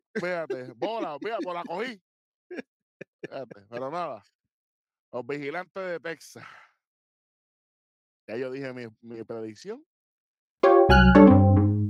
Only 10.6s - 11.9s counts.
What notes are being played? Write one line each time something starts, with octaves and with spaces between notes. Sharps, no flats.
F4 G4 C#5
C2 F#3 G#5 F6 F#6
G3 D4 A4 C#5
G2 C4
G#2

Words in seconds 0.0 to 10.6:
fíjate, bola, fíjate, pues la cogí. Fíjate, pero nada. Los vigilantes de Texas. Ya yo dije mi, mi predicción.